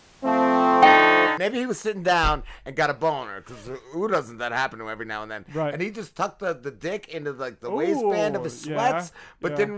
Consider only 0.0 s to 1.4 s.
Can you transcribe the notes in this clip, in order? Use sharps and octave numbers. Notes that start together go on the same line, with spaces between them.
F3 A3 C4
D3 D#4 G5